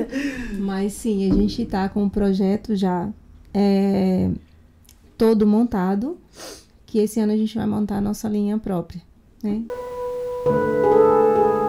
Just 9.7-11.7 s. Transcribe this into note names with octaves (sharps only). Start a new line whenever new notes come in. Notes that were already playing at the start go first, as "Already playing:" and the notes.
Already playing: B4
D3 A3 B4
G#4
A4
G#4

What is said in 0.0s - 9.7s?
Mas sim, a gente tá com um projeto já é, todo montado, que esse ano a gente vai montar a nossa linha própria, né?